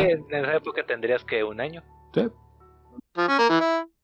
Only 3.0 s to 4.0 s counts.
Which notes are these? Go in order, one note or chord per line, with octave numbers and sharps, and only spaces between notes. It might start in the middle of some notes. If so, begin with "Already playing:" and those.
F3
C#4
A#3
E3
E4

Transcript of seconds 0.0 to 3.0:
Sí, en esa época tendrías que un año. Sí,